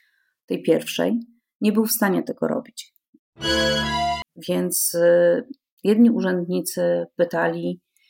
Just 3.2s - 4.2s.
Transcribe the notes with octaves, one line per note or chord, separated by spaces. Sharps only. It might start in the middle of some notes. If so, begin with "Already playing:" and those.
D2 A3 E4 C5 F#6 G#6
F5 B5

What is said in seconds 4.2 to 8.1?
Więc y, jedni urzędnicy pytali,